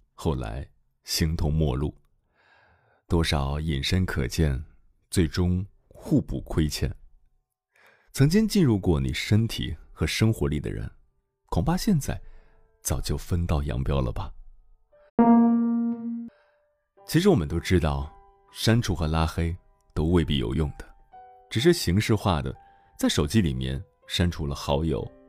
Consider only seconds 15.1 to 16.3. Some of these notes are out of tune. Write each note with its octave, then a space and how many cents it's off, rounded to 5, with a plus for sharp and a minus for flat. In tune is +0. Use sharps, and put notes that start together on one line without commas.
A#3 +5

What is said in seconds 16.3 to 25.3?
其实我们都知道，删除和拉黑都未必有用的，只是形式化的，在手机里面删除了好友。